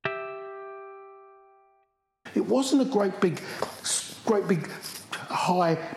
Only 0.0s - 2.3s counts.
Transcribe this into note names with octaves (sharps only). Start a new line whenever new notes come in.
G4 E5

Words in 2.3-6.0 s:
It wasn't a great big, great big, high